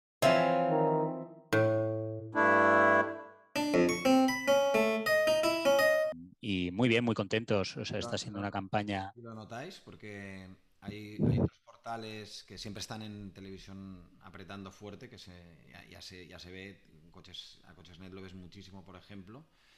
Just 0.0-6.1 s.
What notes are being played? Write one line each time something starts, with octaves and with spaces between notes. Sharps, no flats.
E3 F3 C4 C#5 E5 F5 G#5
D#3
A2
G2 A3 D4 E4
D4
F2
C#6
C4
B5
C#4
A3
D#5
D#4
E4
C#4
D#5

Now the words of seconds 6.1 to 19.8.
y muy bien, muy contentos. O sea, está siendo una campaña. ¿Lo notáis? Porque hay, hay, otros portales que siempre están en televisión apretando fuerte, que se, ya, se, ya se ve, coches, a Cochesnet lo ves muchísimo, por ejemplo,